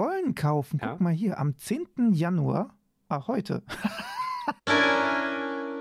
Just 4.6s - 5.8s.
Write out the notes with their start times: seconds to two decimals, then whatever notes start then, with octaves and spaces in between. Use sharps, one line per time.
4.67 C#4 D4 E4 A#4 G#5